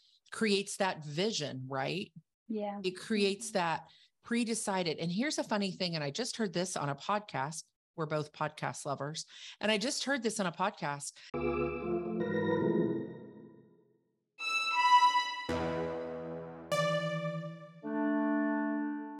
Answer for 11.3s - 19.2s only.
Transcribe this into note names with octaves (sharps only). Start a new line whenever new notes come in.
D2 B3 F4 G#4 D6 E6
F3 A3 F4
F3 A3
G#2 E3 F#3 A#4 B4 A#6
C3 E3 F3 G#3 A3
E6
B5
E2 B4 D#5
D#3 E3 D5
A3 D4